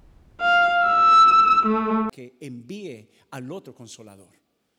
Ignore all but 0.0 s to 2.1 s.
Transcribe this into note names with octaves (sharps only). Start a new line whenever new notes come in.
F5
E6
A3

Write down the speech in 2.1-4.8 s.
que envíe al otro consolador,